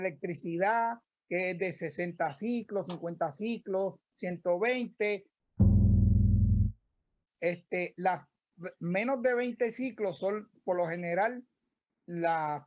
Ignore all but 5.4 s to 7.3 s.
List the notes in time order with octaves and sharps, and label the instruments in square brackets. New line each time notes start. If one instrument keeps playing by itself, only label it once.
[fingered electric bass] G1 F2 A2 G3